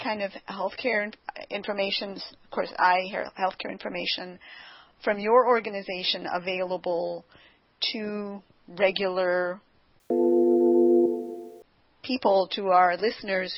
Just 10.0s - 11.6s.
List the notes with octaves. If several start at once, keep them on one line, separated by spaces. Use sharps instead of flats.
B3 F4 A4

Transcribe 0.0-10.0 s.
kind of healthcare information, of course, I hear healthcare information from your organization available to regular